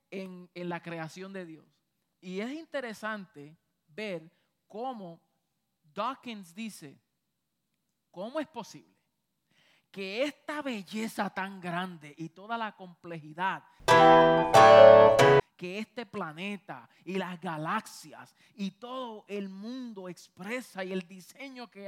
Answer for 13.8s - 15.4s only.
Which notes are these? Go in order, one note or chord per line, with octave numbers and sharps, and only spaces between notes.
E3 B3 E4 G4 A5
G5
A5
B5
A5
A2 F#3 A3 D4 G5
D5
C#5
C#3 E3 B3